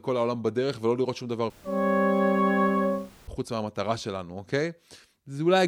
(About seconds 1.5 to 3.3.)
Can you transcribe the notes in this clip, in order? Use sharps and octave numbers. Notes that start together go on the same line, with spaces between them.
G3 C4 C#5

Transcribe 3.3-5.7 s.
חוץ מהמטרה שלנו, אוקיי? זה אולי